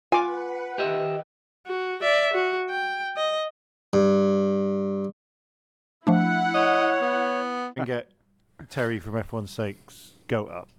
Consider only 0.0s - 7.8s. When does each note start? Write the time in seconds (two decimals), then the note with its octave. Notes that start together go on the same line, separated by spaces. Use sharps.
0.12 F4 B4 F#5 G#5 D6
0.78 D#3 G4 D#5 E5
1.66 F#4
2.02 D5 E5
2.33 F#4
2.70 G5
3.16 D#5
3.93 G2
6.07 F3 A3 D4 E4 F#5
6.54 C#5 D#5
7.02 B3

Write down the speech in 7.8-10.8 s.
and get Terry from F1 Sakes go up